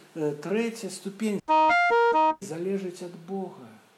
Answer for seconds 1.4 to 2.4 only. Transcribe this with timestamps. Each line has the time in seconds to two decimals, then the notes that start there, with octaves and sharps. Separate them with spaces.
1.49 D#4
1.69 F5
1.91 A#4
2.13 D#4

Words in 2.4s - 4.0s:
залежыць ад Бога